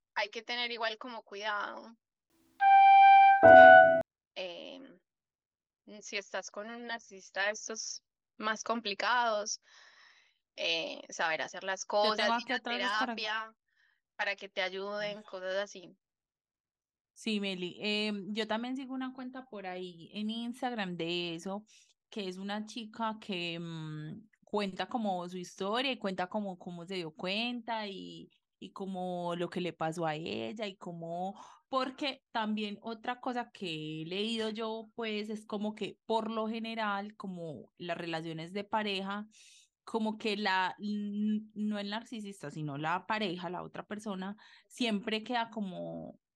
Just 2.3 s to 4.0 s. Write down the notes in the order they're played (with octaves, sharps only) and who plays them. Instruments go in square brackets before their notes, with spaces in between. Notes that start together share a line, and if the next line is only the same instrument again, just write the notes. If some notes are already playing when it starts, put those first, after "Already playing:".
[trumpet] G5
[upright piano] E5 [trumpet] F#5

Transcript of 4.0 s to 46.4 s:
em, si estás con un narcisista estos más complicados, eh, saber hacer las cosas, ir a vez para... terapia para que te ayuden, cosas así. Sí, Meli, em, yo también sigo una cuenta por ahí en Instagram de eso, que es una chica que mm, cuenta como su historia y cuenta como cómo se dio cuenta y, y como lo que le pasó a ella y cómo, porque también otra cosa que he leído yo, pues es como que por lo general, como las relaciones de pareja, como que la, no el narcisista, sino la pareja, la otra persona, siempre queda como